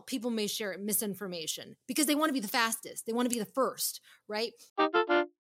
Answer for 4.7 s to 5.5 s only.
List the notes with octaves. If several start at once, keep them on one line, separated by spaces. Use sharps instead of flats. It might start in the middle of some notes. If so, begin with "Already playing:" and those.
D#4 G4
F4 A4
D4 F4